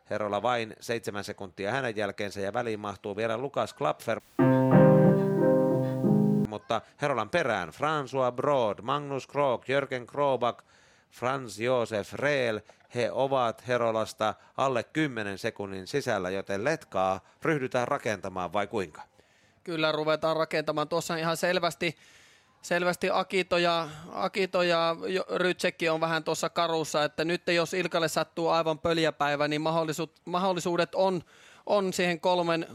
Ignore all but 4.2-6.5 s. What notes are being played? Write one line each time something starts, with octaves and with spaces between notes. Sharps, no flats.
C3
D#3 G3 C4
G3
C4 D#4
C3
D#3 G#3